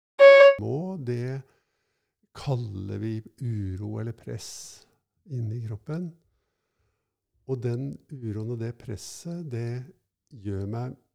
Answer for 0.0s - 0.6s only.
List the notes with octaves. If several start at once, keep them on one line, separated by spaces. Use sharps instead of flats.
C#5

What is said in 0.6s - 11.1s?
må, det kaller vi uro eller press inni kroppen. Og den uroen og det presset, det gjør meg